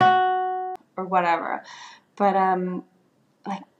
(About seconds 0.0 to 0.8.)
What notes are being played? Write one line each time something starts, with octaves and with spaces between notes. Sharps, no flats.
F#4